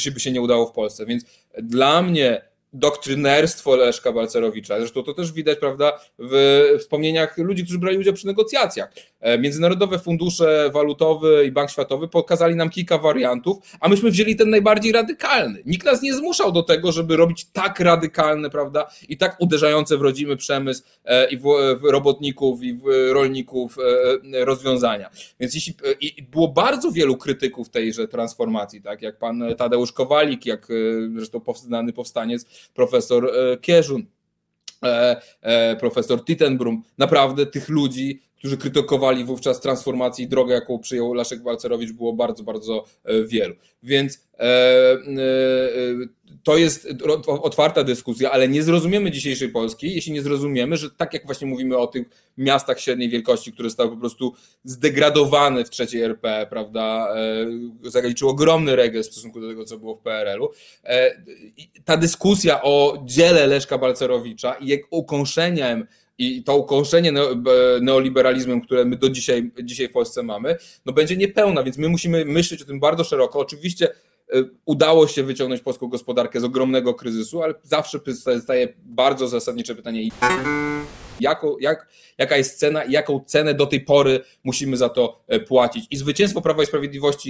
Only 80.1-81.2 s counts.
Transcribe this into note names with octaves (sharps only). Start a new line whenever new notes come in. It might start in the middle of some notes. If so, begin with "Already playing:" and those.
B2
F#3
C3
D3